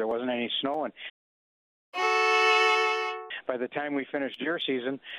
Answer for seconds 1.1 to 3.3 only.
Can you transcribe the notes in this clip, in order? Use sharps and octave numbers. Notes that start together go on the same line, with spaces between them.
F#4 A4